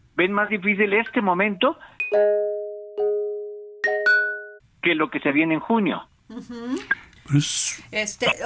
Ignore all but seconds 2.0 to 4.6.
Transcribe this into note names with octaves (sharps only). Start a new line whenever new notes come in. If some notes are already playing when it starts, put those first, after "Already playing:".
Already playing: D#7
G#4 D#5 F#5
G#4 D#5 F#5
G#4 D#5 F#5 A#6
F#6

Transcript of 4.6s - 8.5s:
que lo que se viene en junio. Este,